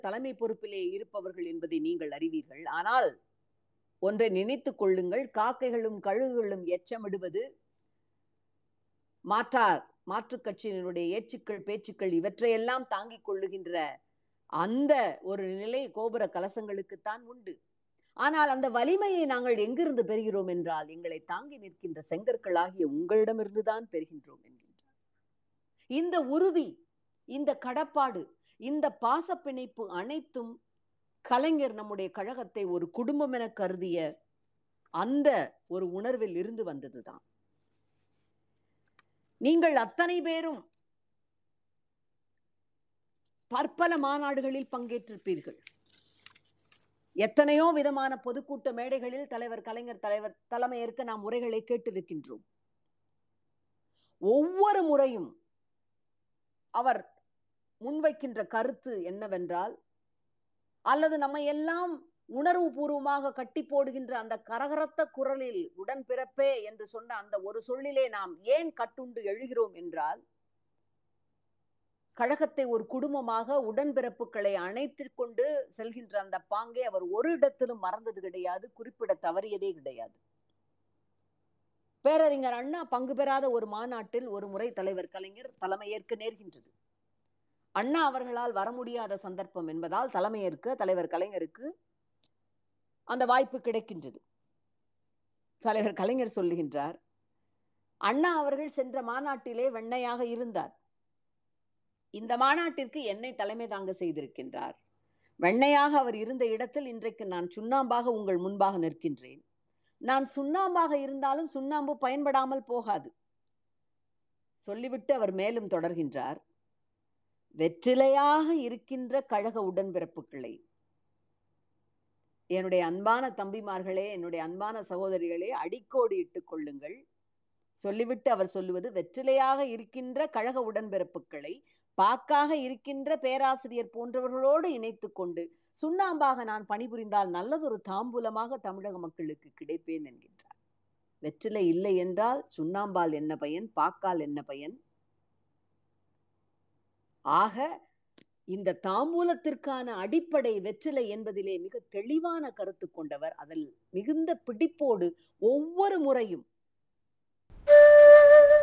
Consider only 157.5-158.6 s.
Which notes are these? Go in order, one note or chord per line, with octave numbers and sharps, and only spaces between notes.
D5